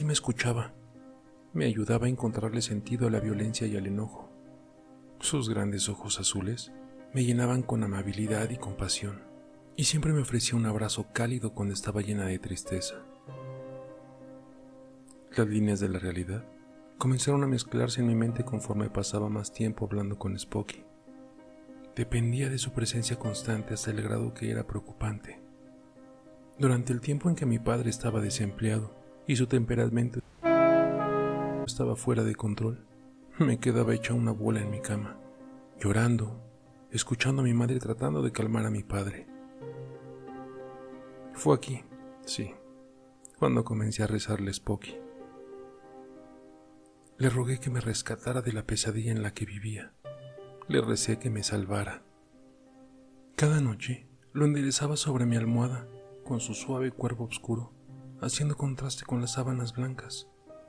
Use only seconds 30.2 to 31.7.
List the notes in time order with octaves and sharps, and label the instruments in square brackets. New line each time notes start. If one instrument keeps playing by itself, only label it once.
[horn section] C#3 E3 G#3 E4
G#4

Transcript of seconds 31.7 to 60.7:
estaba fuera de control, me quedaba hecha una bola en mi cama, llorando, escuchando a mi madre tratando de calmar a mi padre. Fue aquí, sí, cuando comencé a rezarle Spocky. Le rogué que me rescatara de la pesadilla en la que vivía. Le recé que me salvara. Cada noche lo enderezaba sobre mi almohada con su suave cuerpo oscuro, haciendo contraste con las sábanas blancas,